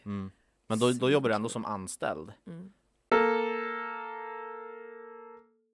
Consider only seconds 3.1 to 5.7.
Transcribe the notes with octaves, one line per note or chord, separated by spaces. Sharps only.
A#3 A4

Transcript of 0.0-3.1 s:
Mm. Men då, då jobbar du ändå som anställd. Mm.